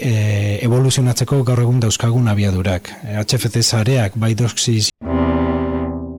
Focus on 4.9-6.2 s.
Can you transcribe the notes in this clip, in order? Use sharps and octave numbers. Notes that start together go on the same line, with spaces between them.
E2 C3 G3